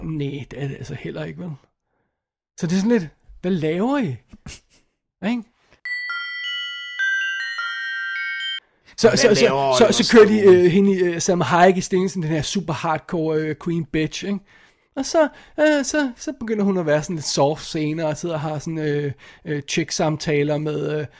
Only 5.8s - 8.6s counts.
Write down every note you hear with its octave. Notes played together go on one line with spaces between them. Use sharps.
B6
F6
F#7
G6
F7
A#6
F6
C#7
G7